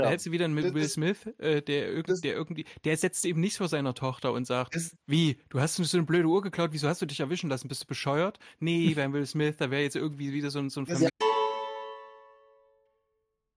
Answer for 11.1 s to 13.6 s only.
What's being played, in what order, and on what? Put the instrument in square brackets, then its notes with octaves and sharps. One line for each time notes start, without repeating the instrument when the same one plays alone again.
[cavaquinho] A4 C#5 A5 B5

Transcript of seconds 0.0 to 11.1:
da hättest du wieder einen Das- Will das- Smith, äh, der, irgend, das- der irgendwie, der setzt eben nicht vor seiner Tochter und sagt, Das- wie, du hast uns so eine blöde Uhr geklaut, wieso hast du dich erwischen lassen? Bist du bescheuert? Nee, beim Will Smith, da wäre jetzt irgendwie wieder so ein, so ein Das kann